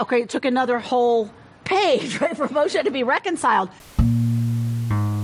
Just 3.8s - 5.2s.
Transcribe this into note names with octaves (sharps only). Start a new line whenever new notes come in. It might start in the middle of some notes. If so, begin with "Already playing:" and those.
A#2
G#2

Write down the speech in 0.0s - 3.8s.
okay, it took another whole page right, for Moshe to be reconciled.